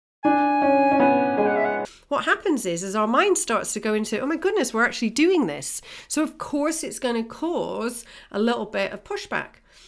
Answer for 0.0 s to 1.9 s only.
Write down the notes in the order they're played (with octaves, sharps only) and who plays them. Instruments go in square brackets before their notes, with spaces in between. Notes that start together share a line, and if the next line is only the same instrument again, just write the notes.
[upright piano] D4 [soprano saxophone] G#5
[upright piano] C#4
C#4
[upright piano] B3 [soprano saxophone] G#5
[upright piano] G#3 [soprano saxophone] G#5
[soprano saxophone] F#5
E5
F#5